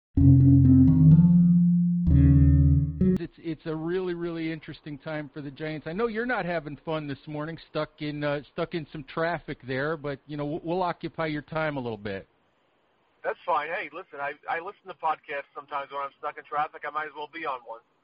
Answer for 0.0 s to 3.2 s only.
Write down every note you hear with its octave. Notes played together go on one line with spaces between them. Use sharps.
F2 C3 C#4
C#4
C4
D#3
F3
D#2 C#3
F#3